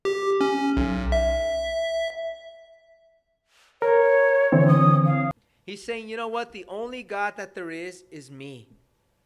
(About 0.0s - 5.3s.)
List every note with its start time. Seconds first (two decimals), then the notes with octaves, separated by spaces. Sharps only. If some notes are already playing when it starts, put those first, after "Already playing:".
0.05 G4
0.41 C#4
0.77 B1
1.12 E5
3.82 A#4 C#5
4.52 D3 E3 C4
4.68 D#6
5.06 F5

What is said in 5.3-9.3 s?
He's saying, you know what? The only God that there is is me.